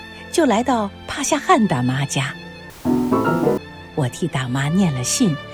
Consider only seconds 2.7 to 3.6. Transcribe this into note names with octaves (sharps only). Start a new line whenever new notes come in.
E2 B2 D3
A1 C4 A4 B5 C#6 E6
E3 F3 B3 A#5 E6 F6
D3 G#3 D4 F#4 A#4 B4